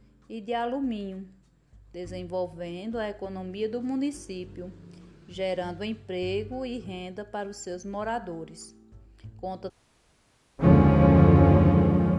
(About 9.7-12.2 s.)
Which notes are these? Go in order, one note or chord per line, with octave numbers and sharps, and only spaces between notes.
F#1 D#2 D3 F3 G#3 C#4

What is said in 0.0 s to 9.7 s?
e de alumínio, desenvolvendo a economia do município, gerando emprego e renda para os seus moradores. Conta